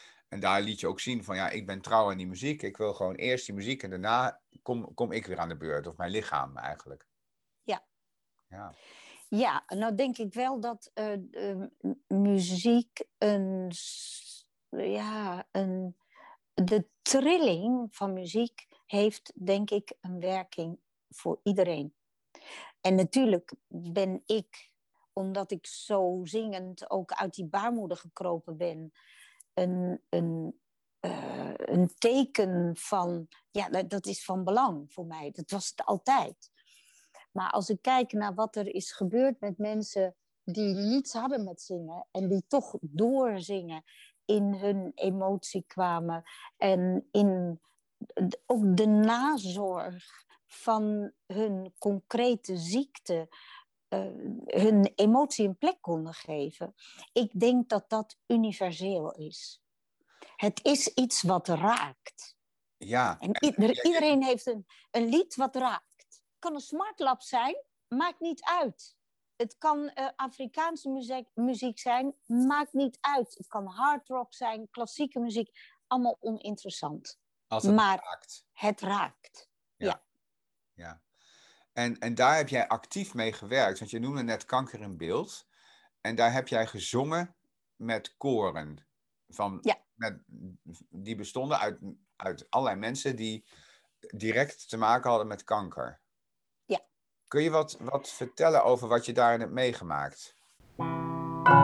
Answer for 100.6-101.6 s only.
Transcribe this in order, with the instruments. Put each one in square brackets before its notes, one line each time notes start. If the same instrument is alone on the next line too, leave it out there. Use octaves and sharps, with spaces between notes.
[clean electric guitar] C3 E3
[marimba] A#2 D3 E3 [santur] C#4 F4 F#5 [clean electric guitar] B5